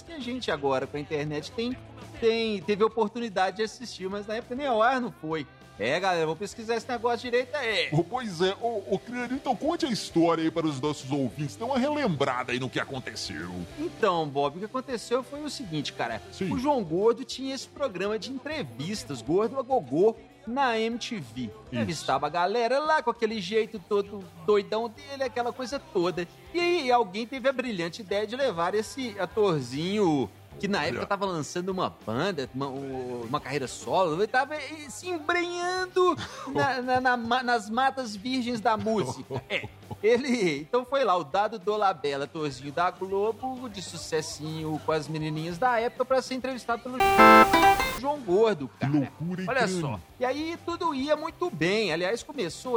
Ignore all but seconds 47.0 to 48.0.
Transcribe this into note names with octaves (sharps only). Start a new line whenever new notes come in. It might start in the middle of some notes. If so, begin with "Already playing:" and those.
Already playing: G4
A3 E4 C5
E4
G4
C5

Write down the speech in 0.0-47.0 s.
que a gente agora, com a internet, tem, tem, teve a oportunidade de assistir, mas na época nem ao ar não foi. É, galera, vou pesquisar esse negócio direito aí. Oh, pois é, ô, ô Crânio, então conte a história aí para os nossos ouvintes, dê uma relembrada aí no que aconteceu. Então, Bob, o que aconteceu foi o seguinte, cara. Sim. O João Gordo tinha esse programa de entrevistas, Gordo a Gogô, na MTV. Entrevistava a galera lá com aquele jeito todo doidão dele, aquela coisa toda. E aí alguém teve a brilhante ideia de levar esse atorzinho que na época tava lançando uma banda, uma, uma carreira solo, ele tava eh, se embrenhando na- na- na nas matas virgens da música. É, ele, então foi lá, o Dado Dolabella, atorzinho da Globo, de sucessinho com as menininhas da época, pra ser entrevistado pelo